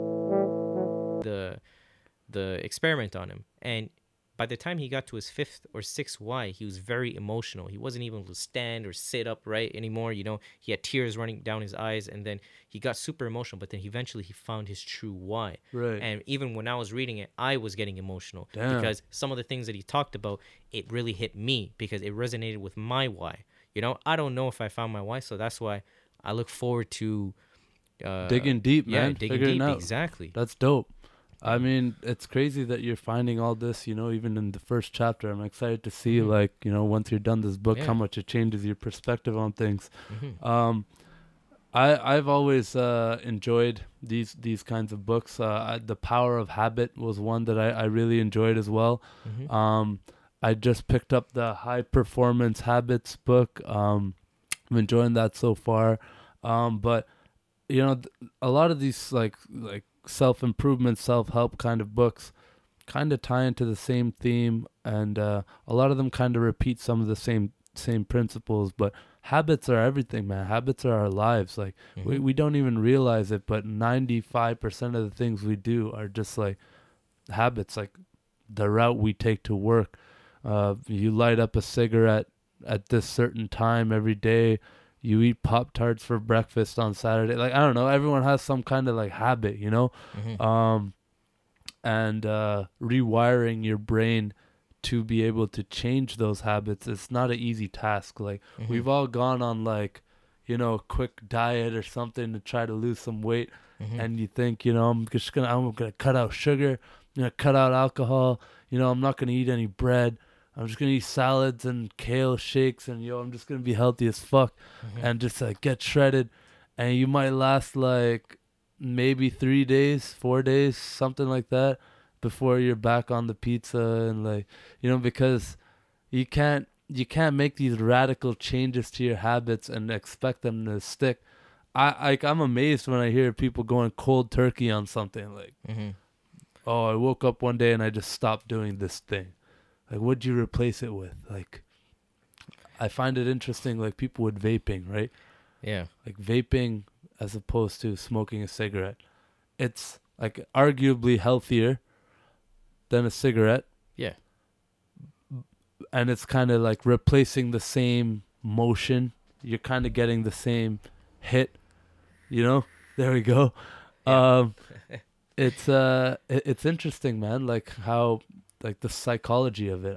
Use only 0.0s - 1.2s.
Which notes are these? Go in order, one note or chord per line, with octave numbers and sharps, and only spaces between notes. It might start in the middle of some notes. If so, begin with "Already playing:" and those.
Already playing: A2 E3
G3
F#3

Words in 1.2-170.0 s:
the the experiment on him, and by the time he got to his fifth or sixth why, he was very emotional. He wasn't even able to stand or sit upright anymore. You know, he had tears running down his eyes, and then he got super emotional. But then eventually he found his true why. Right. And even when I was reading it, I was getting emotional Damn. because some of the things that he talked about, it really hit me because it resonated with my why. You know, I don't know if I found my why, so that's why I look forward to uh, digging deep, yeah, man. digging Figuring deep. out. Exactly. That's dope. I mean, it's crazy that you're finding all this, you know, even in the first chapter. I'm excited to see, Mhm. like, you know, once you're done this book, Yeah. how much it changes your perspective on things. Mhm. Um, I I've always uh, enjoyed these these kinds of books. Uh, I, the Power of Habit was one that I, I really enjoyed as well. Mhm. Um, I just picked up the High Performance Habits book. Um, I'm enjoying that so far. Um, but you know, a lot of these like like self improvement, self help kind of books kind of tie into the same theme, and uh, a lot of them kind of repeat some of the same same principles. But habits are everything, man. Habits are our lives. Like we Mhm. we don't even realize it, but ninety five percent of the things we do are just like habits, like the route we take to work. Uh, you light up a cigarette at this certain time every day. You eat Pop Tarts for breakfast on Saturday. Like I don't know, everyone has some kind of like habit, you know. Mhm. Um, and uh, rewiring your brain to be able to change those habits, it's not an easy task. Like Mhm. we've all gone on like, you know, a quick diet or something to try to lose some weight Mhm. and you think, you know, I'm just gonna I'm gonna cut out sugar, I'm gonna cut out alcohol, you know, I'm not gonna eat any bread. I'm just gonna eat salads and kale shakes and yo, I'm just gonna be healthy as fuck Mhm. and just like get shredded and you might last like maybe three days, four days, something like that, before you're back on the pizza and like you know, because you can't you can't make these radical changes to your habits and expect them to stick. I like I'm amazed when I hear people going cold turkey on something like, Mhm. oh, I woke up one day and I just stopped doing this thing. Like, what'd you replace it with? Like, I find it interesting. Like people with vaping, right? Yeah. Like vaping as opposed to smoking a cigarette. It's like arguably healthier than a cigarette Yeah. and it's kind of like replacing the same motion. You're kind of getting the same hit, you know. There we go. Yeah. Um, it's uh, it, it's interesting, man. Like how, like the psychology of it.